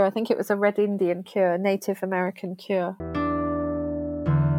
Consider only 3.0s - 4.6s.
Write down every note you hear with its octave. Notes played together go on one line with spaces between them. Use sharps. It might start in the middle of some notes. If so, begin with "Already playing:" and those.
Already playing: E2 E4 G4
D4
E2 D3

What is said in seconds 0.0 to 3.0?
I think it was a Red Indian cure, a Native American cure.